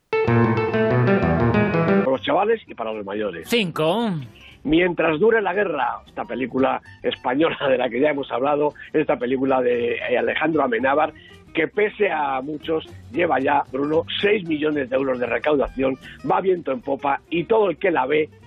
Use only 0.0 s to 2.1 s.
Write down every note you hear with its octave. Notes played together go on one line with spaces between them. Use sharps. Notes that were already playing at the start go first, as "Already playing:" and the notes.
A4
A#2
A2
A4
A3
B2
G3
E2
A#2
G#3
E3
G3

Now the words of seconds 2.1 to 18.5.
los chavales y para los mayores. Cinco. Mientras dure la guerra, esta película española de la que ya hemos hablado, esta película de Alejandro Amenábar, que pese a muchos lleva ya, Bruno, 6 millones de euros de recaudación, va viento en popa y todo el que la ve